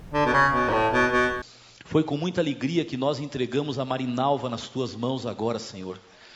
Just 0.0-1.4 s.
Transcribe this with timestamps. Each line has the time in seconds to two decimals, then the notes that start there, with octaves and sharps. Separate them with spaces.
0.13 D3
0.25 B2
0.33 C#3
0.53 B2
0.68 G#2
0.73 A2
0.92 B2
1.12 B2